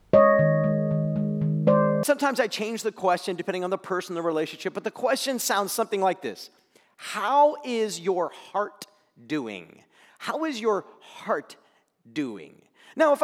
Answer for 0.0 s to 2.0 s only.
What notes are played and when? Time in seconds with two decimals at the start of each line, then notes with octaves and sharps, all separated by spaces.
0.13 G#3 C#5 D#5
0.39 D#3
0.64 G#3
0.91 D#3
1.16 G#3
1.41 D#3
1.67 G#3 C5 D5